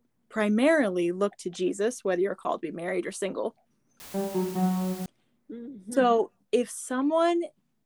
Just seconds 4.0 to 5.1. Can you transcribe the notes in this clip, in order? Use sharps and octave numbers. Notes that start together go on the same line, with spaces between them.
G3
F#3
F#3